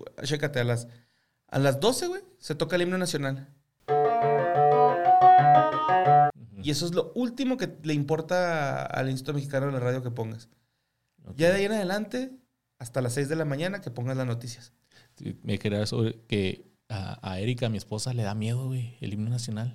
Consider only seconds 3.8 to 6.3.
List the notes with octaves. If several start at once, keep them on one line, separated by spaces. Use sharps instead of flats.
D3
A#3
D3
F3
D3
B3
F3
F#4
F#4
D3
D#4
D#4
F#3
D3